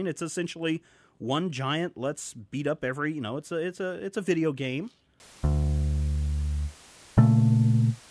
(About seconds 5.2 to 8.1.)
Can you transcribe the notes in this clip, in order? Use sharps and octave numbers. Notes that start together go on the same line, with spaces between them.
D2
A#2 C#3 A3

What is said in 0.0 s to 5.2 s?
It's essentially one giant let's beat up every, you know, it's a it's a it's a video game.